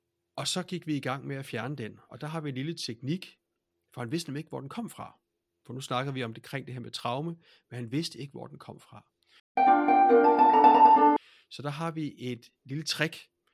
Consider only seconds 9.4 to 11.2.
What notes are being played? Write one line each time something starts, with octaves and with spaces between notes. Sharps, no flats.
G5
D4 F4
G5
D4 F4 A#4 G5
A5
A5
D4 A4 A#5
A5
A#5
A5
D4 A4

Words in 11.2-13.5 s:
Så der har vi et lille trick,